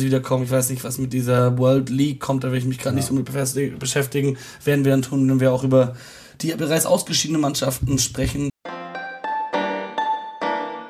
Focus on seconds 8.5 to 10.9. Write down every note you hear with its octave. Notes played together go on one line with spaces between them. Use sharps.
F3 C4 F5
G5
A5
E3 G3 A#3 D4 A#5
A5
E3 A#3 D4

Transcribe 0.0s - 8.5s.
sie wieder kommen. Ich weiß nicht, was mit dieser World League kommt, da will ich mich gerade ja. nicht so mit beschäftigen. Werden wir dann tun, wenn wir auch über die bereits ausgeschiedenen Mannschaften sprechen